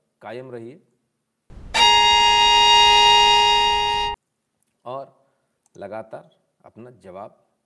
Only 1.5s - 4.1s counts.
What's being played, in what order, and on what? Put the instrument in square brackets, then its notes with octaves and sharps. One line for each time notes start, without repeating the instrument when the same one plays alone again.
[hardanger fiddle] G#4 A#5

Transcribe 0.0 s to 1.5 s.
कायम रहिए